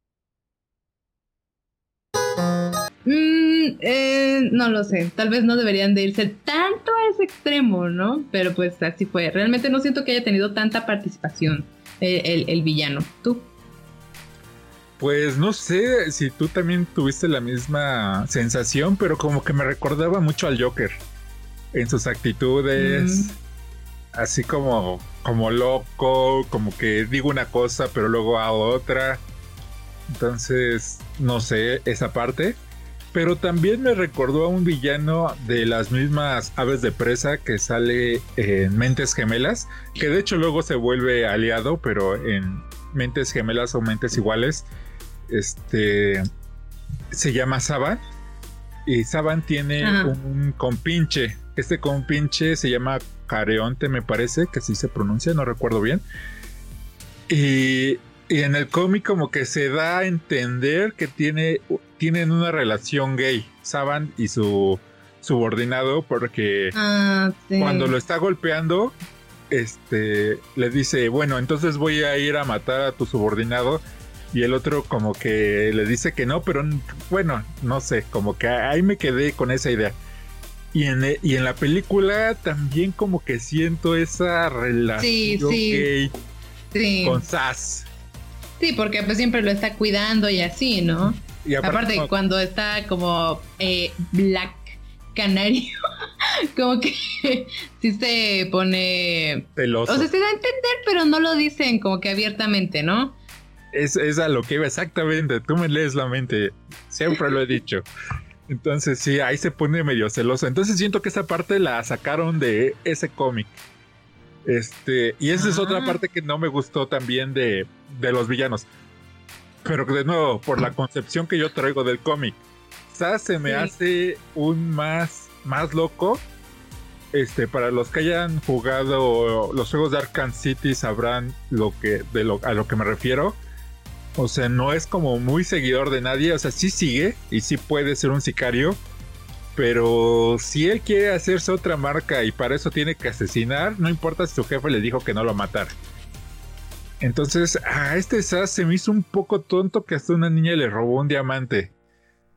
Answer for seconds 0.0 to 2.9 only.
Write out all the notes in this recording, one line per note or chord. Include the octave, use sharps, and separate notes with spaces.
G#4 B4
F3
D#5 G#5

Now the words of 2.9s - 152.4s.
Mm, eh, no lo sé, tal vez no deberían de irse tanto a ese extremo, ¿no? Pero pues así fue. Realmente no siento que haya tenido tanta participación eh, el, villano. ¿Tú? Pues no sé si tú también tuviste la misma sensación, pero como que me recordaba mucho al Joker en sus actitudes, mm. así como, como loco, como que digo una cosa pero luego hago otra. Entonces, no sé, esa parte. Pero también me recordó a un villano de las mismas aves de presa que sale en Mentes Gemelas, que de hecho luego se vuelve aliado, pero en Mentes Gemelas o Mentes Iguales, este se llama Saban. Y Saban tiene un compinche. Este compinche se llama Careonte, me parece, que así se pronuncia, no recuerdo bien. Y y en el cómic como que se da a entender que tiene, tienen una relación gay, Saban y su subordinado, porque ah, cuando lo está golpeando, este, le dice, bueno, entonces voy a ir a matar a tu subordinado. Y el otro como que le dice que no, pero bueno, no sé, como que ahí me quedé con esa idea. Y en, y en la película también como que siento esa relación gay con Sass. Sí, porque pues siempre lo está cuidando y así, ¿no? Y aparte, cuando está como eh, Black Canario, como que sí se pone... Peloso. O sea, se da a entender, pero no lo dicen como que abiertamente, ¿no? Es, es a lo que iba exactamente, tú me lees la mente, siempre lo he dicho. Entonces sí, ahí se pone medio celoso. Entonces siento que esa parte la sacaron de ese cómic. Este, y esa es otra ah. parte que no me gustó también de, de los villanos. Pero de nuevo, por la concepción que yo traigo del cómic, quizás se me hace un más, más loco. Este, para los que hayan jugado los juegos de Arkham City sabrán lo que, de lo, a lo que me refiero. O sea, no es como muy seguidor de nadie. O sea, sí sigue y sí puede ser un sicario pero si él quiere hacerse otra marca y para eso tiene que asesinar, no importa si su jefe le dijo que no lo matara. Entonces, a este Sass se me hizo un poco tonto que hasta una niña le robó un diamante.